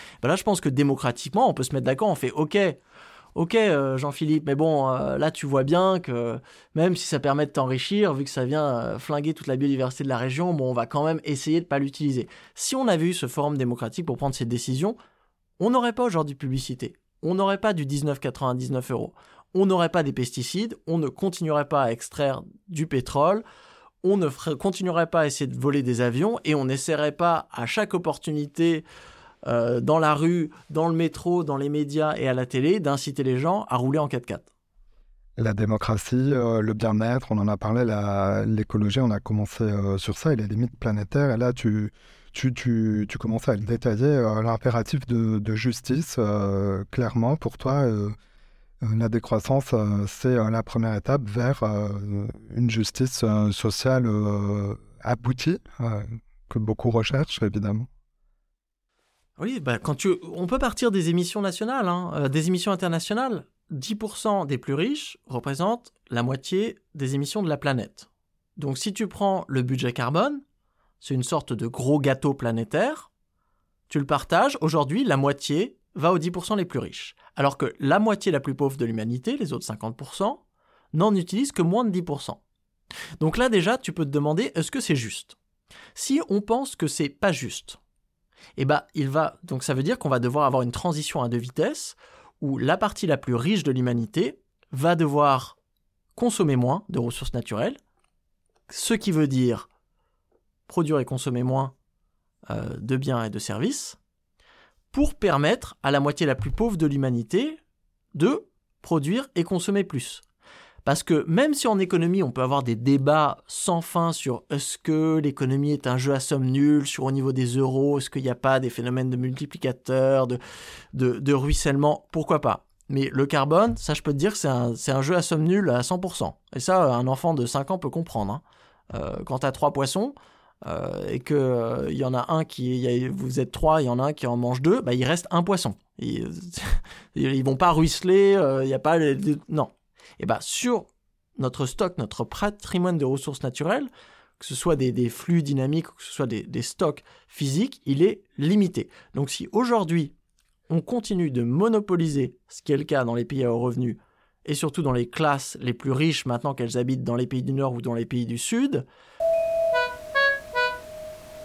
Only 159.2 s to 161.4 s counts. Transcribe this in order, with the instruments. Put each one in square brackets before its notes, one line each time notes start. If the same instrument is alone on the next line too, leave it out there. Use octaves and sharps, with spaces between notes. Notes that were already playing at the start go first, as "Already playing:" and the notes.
Already playing: [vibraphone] D#5 E5
D#5
[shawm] B4
C#5
[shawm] B4 [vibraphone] D#5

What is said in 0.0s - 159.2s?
Ben là je pense que démocratiquement on peut se mettre d'accord, on fait ok ok euh, Jean-Philippe mais bon euh, là tu vois bien que même si ça permet de t'enrichir vu que ça vient euh, flinguer toute la biodiversité de la région bon on va quand même essayer de pas l'utiliser. Si on avait eu ce forum démocratique pour prendre ces décisions on n'aurait pas aujourd'hui publicité. On n'aurait pas du 19,99 euros on n'aurait pas des pesticides, on ne continuerait pas à extraire du pétrole, on ne continuerait pas à essayer de voler des avions et on n'essaierait pas à chaque opportunité euh, dans la rue, dans le métro, dans les médias et à la télé d'inciter les gens à rouler en 4x4. La démocratie, euh, le bien-être, on en a parlé, l'écologie, on a commencé euh, sur ça et les limites planétaires. Et là, tu, commençais à le détailler, l'impératif de, justice, clairement, pour toi la décroissance, euh, c'est euh, la première étape vers une justice sociale aboutie, que beaucoup recherchent évidemment. Oui, bah quand tu, on peut partir des émissions nationales, hein, des émissions internationales. 10% des plus riches représentent la moitié des émissions de la planète. Donc si tu prends le budget carbone, c'est une sorte de gros gâteau planétaire, tu le partages, aujourd'hui la moitié va aux 10% les plus riches, alors que la moitié la plus pauvre de l'humanité, les autres 50%, n'en utilise que moins de 10%. Donc là déjà, tu peux te demander est-ce que c'est juste? Si on pense que c'est pas juste, eh ben il va donc ça veut dire qu'on va devoir avoir une transition à deux vitesses où la partie la plus riche de l'humanité va devoir consommer moins de ressources naturelles, ce qui veut dire produire et consommer moins euh, de biens et de services, pour permettre à la moitié la plus pauvre de l'humanité de produire et consommer plus. Parce que même si en économie on peut avoir des débats sans fin sur est-ce que l'économie est un jeu à somme nulle, sur au niveau des euros, est-ce qu'il n'y a pas des phénomènes de multiplicateurs, de, ruissellement, pourquoi pas? Mais le carbone, ça je peux te dire que c'est un, jeu à somme nulle à 100%. Et ça, un enfant de 5 ans peut comprendre. Hein. Euh, quand t'as trois poissons, euh, et que il euh, y en a un qui, y a, vous êtes trois, il y en a un qui en mange deux, bah il reste un poisson. Ils, ils vont pas ruisseler, il euh, y a pas, non. Et bah sur notre stock, notre patrimoine de ressources naturelles, que ce soit des, des flux dynamiques que ce soit des, des stocks physiques, il est limité. Donc si aujourd'hui on continue de monopoliser, ce qui est le cas dans les pays à haut revenu, et surtout dans les classes les plus riches maintenant qu'elles habitent dans les pays du Nord ou dans les pays du Sud,